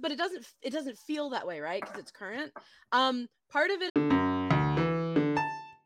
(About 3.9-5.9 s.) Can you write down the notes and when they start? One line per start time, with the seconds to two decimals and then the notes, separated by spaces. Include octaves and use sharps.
3.96 D3
4.10 F#2
4.51 D2
4.77 E3
5.16 D3
5.37 A5